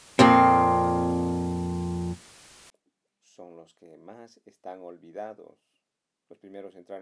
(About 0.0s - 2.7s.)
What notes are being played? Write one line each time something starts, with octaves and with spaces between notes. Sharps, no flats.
F2 A#2 C4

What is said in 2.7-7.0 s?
son los que más están olvidados. Los primeros a entrar